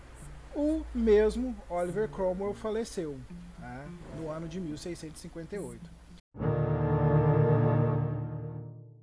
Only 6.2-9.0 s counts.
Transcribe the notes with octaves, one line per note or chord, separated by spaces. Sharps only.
D#2 A#2 D3 D#3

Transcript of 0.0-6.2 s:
o mesmo Oliver Cromwell faleceu né, no ano de 1658.